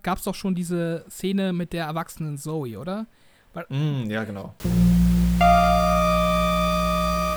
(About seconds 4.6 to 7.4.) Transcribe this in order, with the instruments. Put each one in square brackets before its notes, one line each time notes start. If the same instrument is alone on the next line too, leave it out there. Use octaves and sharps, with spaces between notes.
[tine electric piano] A#1 F3
[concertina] D#5 D6 [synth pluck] F5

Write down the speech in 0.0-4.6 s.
gab es doch schon diese Szene mit der erwachsenen Zoe, oder? Mm, ja, genau.